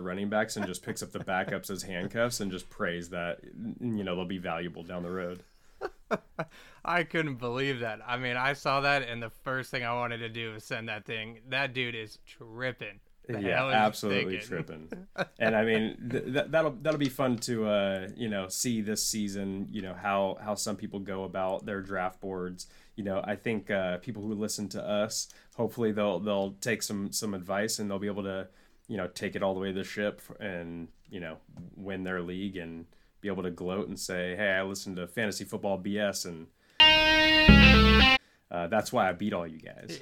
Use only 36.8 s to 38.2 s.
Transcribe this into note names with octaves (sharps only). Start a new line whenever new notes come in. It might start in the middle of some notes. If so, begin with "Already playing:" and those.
Already playing: D#4
C2 C3 E3 G#3 C#4
C4
A3
C4